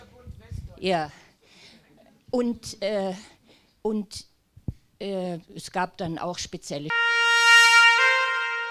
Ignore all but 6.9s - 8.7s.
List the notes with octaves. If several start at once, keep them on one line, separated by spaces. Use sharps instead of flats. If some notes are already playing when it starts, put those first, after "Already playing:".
Already playing: A#4
C5
A#4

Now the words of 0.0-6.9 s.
Ja. Und, äh, und äh, es gab dann auch spezielle